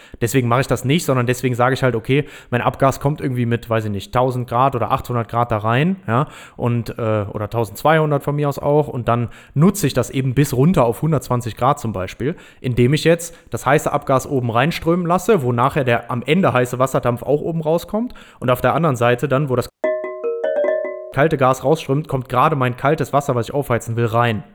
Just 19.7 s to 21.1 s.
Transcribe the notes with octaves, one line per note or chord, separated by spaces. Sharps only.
F#4 D#5
F#4
A#4
C#5 D#5
D5
F#4 D#5
F#4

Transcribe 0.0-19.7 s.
Deswegen mache ich das nicht, sondern deswegen sage ich halt, okay, mein Abgas kommt irgendwie mit, weiß ich nicht, 1000 Grad oder 800 Grad da rein, ja, und, äh, oder 1200 von mir aus auch, und dann nutze ich das eben bis runter auf 120 Grad zum Beispiel, indem ich jetzt das heiße Abgas oben reinströmen lasse, wo nachher der am Ende heiße Wasserdampf auch oben rauskommt, und auf der anderen Seite dann, wo das